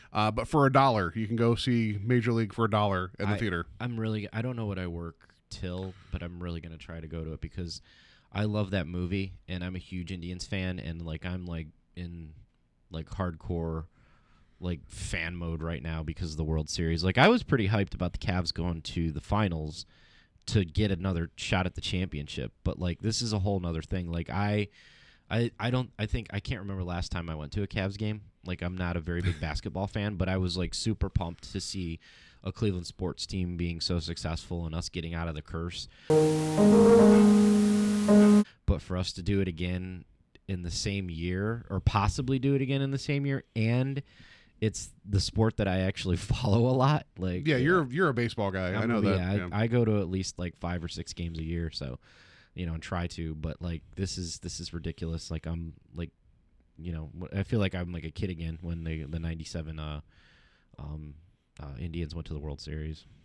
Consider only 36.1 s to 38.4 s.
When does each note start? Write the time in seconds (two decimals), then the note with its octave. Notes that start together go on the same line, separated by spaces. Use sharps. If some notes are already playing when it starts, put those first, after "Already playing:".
Already playing: D#3
36.58 G#3
36.72 A#3
36.85 A#3
36.99 G#3
38.08 G#3